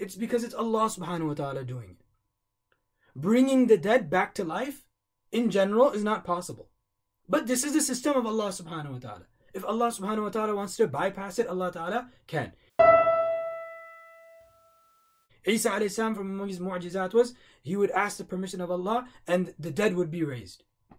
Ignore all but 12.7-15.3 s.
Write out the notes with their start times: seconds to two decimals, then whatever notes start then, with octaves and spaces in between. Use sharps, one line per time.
12.79 E5 E6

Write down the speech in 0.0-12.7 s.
It's because it's Allah subhanahu wa ta'ala doing it. Bringing the dead back to life in general is not possible. But this is the system of Allah subhanahu wa ta'ala. If Allah subhanahu wa ta'ala wants to bypass it, Allah ta'ala can.